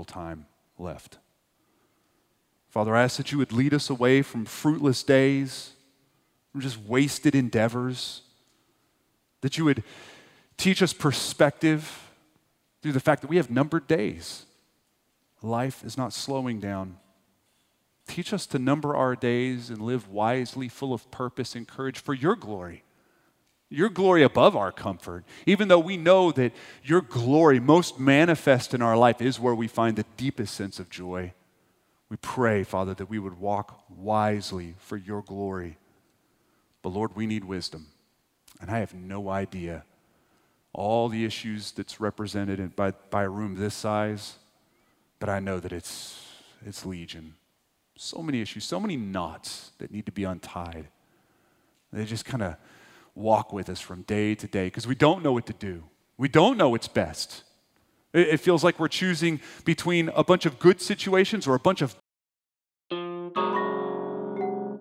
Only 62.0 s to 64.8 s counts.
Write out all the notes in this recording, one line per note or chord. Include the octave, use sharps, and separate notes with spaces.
F3
C#2 F#3 G#3 A#5 C#6 D#6
B5 C#6 A#6
G4 F#5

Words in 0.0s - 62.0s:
time left. Father, I ask that you would lead us away from fruitless days, from just wasted endeavors, that you would teach us perspective through the fact that we have numbered days. Life is not slowing down. Teach us to number our days and live wisely, full of purpose and courage for your glory your glory above our comfort, even though we know that your glory most manifest in our life is where we find the deepest sense of joy. We pray, Father, that we would walk wisely for your glory. But Lord, we need wisdom. And I have no idea all the issues that's represented by, by a room this size, but I know that it's, it's legion. So many issues, so many knots that need to be untied. They just kind of walk with us from day to day because we don't know what to do. We don't know what's best. It feels like we're choosing between a bunch of good situations or a bunch of